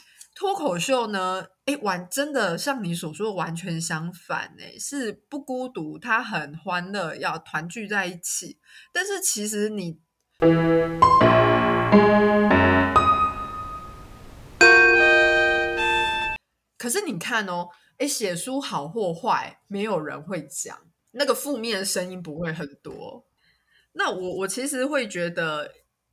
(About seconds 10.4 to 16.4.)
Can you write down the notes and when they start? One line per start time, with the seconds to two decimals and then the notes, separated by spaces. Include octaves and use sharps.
10.42 E3
11.02 C6
11.21 A#1
11.92 G#3
12.51 F#2
12.96 D#6
14.61 F4 F#4 A#4 G6 D#7
14.94 D#5 G5
15.77 A5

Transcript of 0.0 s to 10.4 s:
脱口秀呢？诶，完真的像你所说的完全相反，呢，是不孤独，他很欢乐，要团聚在一起。但是其实你，